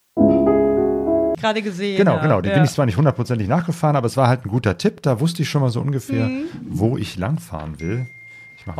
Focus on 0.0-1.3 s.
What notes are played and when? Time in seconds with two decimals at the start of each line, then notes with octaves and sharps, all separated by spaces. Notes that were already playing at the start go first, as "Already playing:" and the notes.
0.17 C#2 C#3 G#3 B3 E4
0.46 G#4
0.77 F#4
1.07 E4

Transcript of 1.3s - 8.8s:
ich gerade gesehen Genau, habe. genau. Die ja. bin ich zwar nicht hundertprozentig nachgefahren, aber es war halt ein guter Tipp. Da wusste ich schon mal so ungefähr, Mhm. wo ich langfahren will. Ich mache